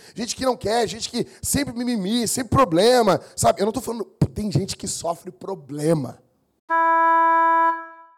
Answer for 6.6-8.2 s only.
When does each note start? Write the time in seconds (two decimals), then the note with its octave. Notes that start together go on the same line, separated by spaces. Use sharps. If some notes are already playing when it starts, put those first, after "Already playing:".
6.70 E4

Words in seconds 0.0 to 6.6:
Gente que não quer, gente que sempre mimimi, sempre problema. Sabe? Eu não estou falando. Tem gente que sofre problema.